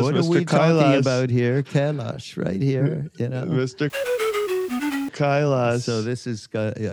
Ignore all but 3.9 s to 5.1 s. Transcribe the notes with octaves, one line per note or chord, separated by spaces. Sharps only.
C#5
B4
A4
G#4
F#4
B3
D4
C#4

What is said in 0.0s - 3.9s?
What Mr. are we Kailash. talking about here? Kailash, right here. You know. Mr.